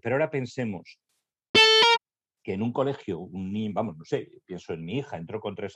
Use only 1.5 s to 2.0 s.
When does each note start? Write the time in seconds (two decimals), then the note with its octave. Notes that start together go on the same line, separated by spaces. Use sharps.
1.56 A4
1.83 A#4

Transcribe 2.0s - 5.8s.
que en un colegio, un vamos, no sé, pienso en mi hija, entró con tres